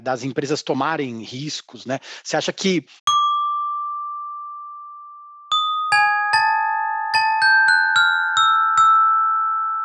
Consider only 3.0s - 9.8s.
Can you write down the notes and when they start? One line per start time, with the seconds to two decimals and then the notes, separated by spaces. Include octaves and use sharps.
3.07 D6
5.52 D#6
5.92 G#5 G#6
6.33 A5 A6
7.14 A5 A6
7.42 G6
7.68 F#6
7.96 F6
8.37 E6
8.78 E6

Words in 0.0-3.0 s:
das empresas tomarem riscos, né? Você acha que